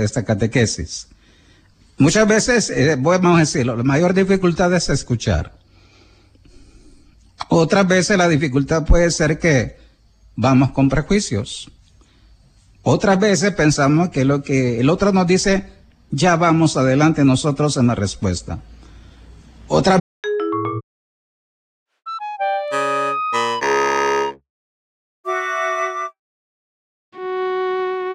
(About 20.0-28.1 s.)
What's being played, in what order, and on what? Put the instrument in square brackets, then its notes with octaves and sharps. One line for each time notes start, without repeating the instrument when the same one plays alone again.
[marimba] G#4
E4
A2
A#2
[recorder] E6
G#5
[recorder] D5 [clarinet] G5
[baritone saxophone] C#3 [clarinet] D#6
[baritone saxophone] A#2 [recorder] B5
[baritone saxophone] C#2 [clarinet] G#4 [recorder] A#5
[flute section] F#4 E5 D6
[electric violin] F#4